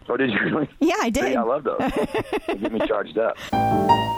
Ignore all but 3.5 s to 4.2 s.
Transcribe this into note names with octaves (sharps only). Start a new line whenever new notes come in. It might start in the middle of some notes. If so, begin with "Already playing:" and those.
A1 G5
G2 D#3 A3
A1 A#5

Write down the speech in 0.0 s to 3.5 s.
Oh, did you really? Yeah, I did. See, I love those. they get me charged up.